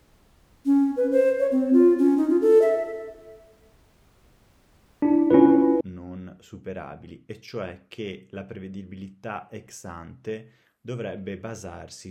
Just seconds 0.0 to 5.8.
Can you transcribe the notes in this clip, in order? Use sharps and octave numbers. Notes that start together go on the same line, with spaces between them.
C#4
B4
C5
C#5
C4
F4
C#4
D#4
F4
A4
E5
D4 E4
C#4 E4 F4 B4